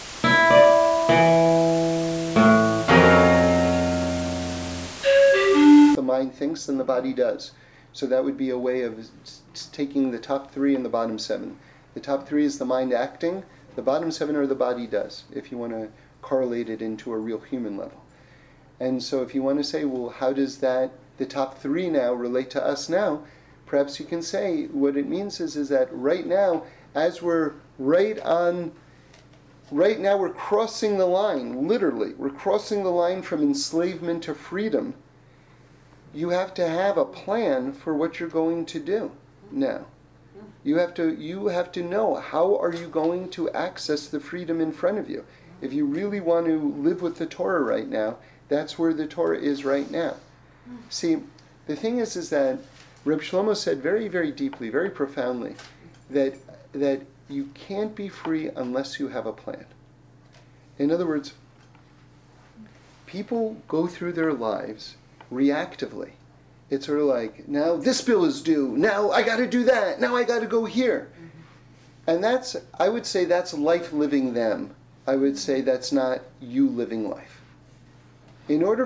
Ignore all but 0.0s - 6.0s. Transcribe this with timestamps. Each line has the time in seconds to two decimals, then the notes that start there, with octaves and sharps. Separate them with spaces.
0.24 E4
0.50 D5
1.09 E3
2.36 A2
2.88 F2 A2 F#3 C#4 A#4 D#5 F5
5.04 C#5
5.33 G4
5.54 D4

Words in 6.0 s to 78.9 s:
the mind thinks, then the body does. So that would be a way of taking the top three and the bottom seven. The top three is the mind acting. The bottom seven are the body does. If you want to correlate it into a real human level. And so, if you want to say, well, how does that, the top three now, relate to us now? perhaps you can say what it means is, is that right now, as we're right on, right now we're crossing the line, literally, we're crossing the line from enslavement to freedom. You have to have a plan for what you're going to do now. You have to you have to know how are you going to access the freedom in front of you. If you really want to live with the Torah right now, that's where the Torah is right now. See, the thing is is that Reb Shlomo said very, very deeply, very profoundly, that that you can't be free unless you have a plan. In other words, people go through their lives reactively. It's sort of like, now this bill is due, now I got to do that, now I got to go here. And that's, I would say, that's life living them. I would say that's not you living life. In order